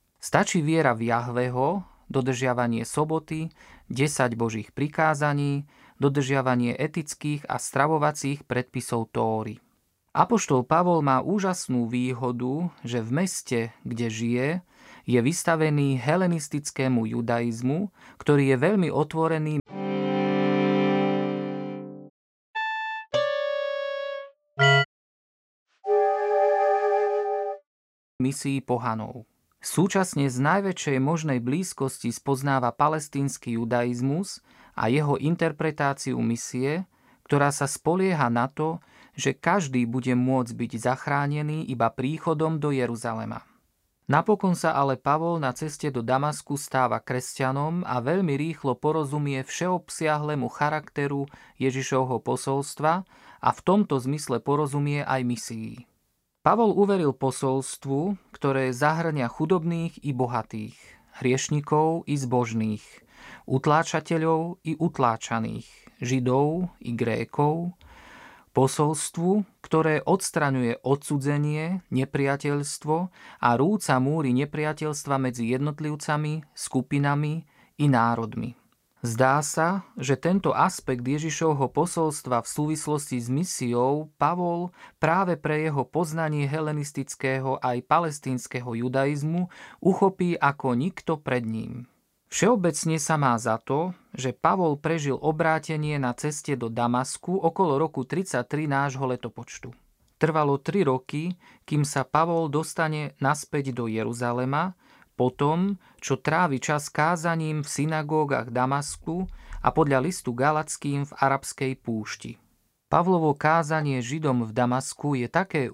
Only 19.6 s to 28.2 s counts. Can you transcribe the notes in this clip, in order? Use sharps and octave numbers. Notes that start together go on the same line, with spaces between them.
D3 G3 C4
A5
C#5 D5
C#3 E5 F6 B6 F#7
G#4 D5 G5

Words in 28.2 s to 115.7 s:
misii pohanov. Súčasne z najväčšej možnej blízkosti spoznáva palestínsky judaizmus a jeho interpretáciu misie, ktorá sa spolieha na to, že každý bude môcť byť zachránený iba príchodom do Jeruzalema. Napokon sa ale Pavol na ceste do Damasku stáva kresťanom a veľmi rýchlo porozumie všeobsiahlemu charakteru Ježišovho posolstva a v tomto zmysle porozumie aj misii. Pavol uveril posolstvu, ktoré zahrňa chudobných i bohatých, hriešnikov i zbožných, utláčateľov i utláčaných, židov i grékov, Posolstvu, ktoré odstraňuje odsudzenie, nepriateľstvo a rúca múry nepriateľstva medzi jednotlivcami, skupinami i národmi. Zdá sa, že tento aspekt Ježišovho posolstva v súvislosti s misiou Pavol práve pre jeho poznanie helenistického aj palestínskeho judaizmu uchopí ako nikto pred ním. Všeobecne sa má za to, že Pavol prežil obrátenie na ceste do Damasku okolo roku 33 nášho letopočtu. Trvalo 3 roky, kým sa Pavol dostane naspäť do Jeruzalema, potom, čo trávi čas kázaním v synagógach Damasku a podľa listu Galackým v arabskej púšti. Pavlovo kázanie Židom v Damasku je také